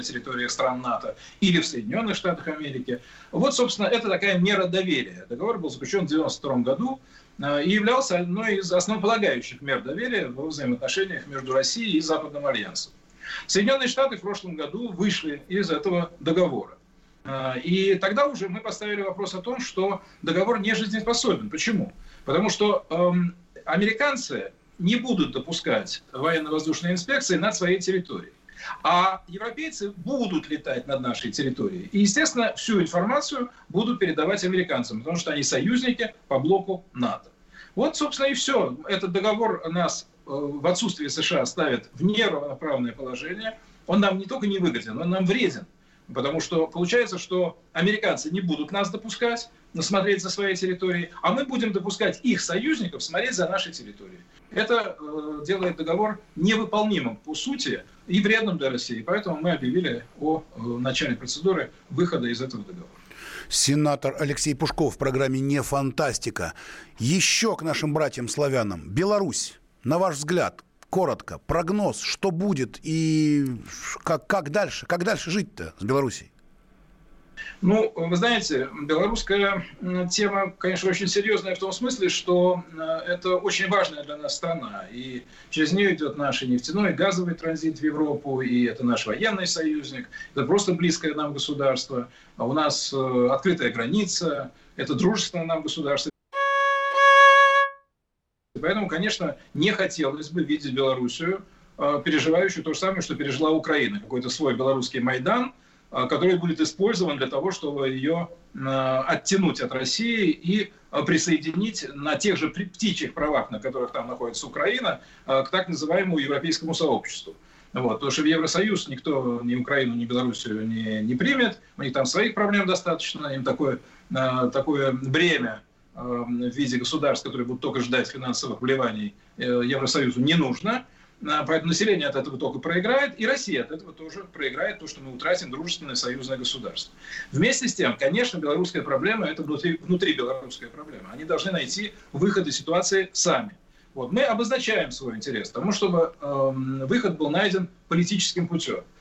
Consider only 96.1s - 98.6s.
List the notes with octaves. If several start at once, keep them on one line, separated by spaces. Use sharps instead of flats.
C#5
C#5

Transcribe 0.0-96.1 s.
территории стран НАТО, или в Соединенных Штатах Америки. Вот, собственно, это такая мера доверия. Договор был заключен в 1992 году э, и являлся одной из основополагающих мер доверия во взаимоотношениях между Россией и Западным Альянсом. Соединенные Штаты в прошлом году вышли из этого договора. А, и тогда уже мы поставили вопрос о том, что договор не жизнеспособен. Почему? Потому что эм, американцы не будут допускать военно-воздушные инспекции над своей территорией. А европейцы будут летать над нашей территорией. И, естественно, всю информацию будут передавать американцам, потому что они союзники по блоку НАТО. Вот, собственно, и все. Этот договор нас э, в отсутствие США ставит в неравноправное положение. Он нам не только не выгоден, он нам вреден. Потому что получается, что американцы не будут нас допускать смотреть за своей территорией, а мы будем допускать их союзников смотреть за нашей территорией. Это э, делает договор невыполнимым по сути и вредным для России. Поэтому мы объявили о э, начале процедуры выхода из этого договора. Сенатор Алексей Пушков в программе «Не фантастика». Еще к нашим братьям-славянам. Беларусь, на ваш взгляд, коротко, прогноз, что будет и как, как дальше, как дальше жить-то с Белоруссией? Ну, вы знаете, белорусская тема, конечно, очень серьезная в том смысле, что э, это очень важная для нас страна. И через нее идет наш нефтяной и газовый транзит в Европу, и это наш военный союзник, это просто близкое нам государство. А у нас э, открытая граница, это дружественное нам государство.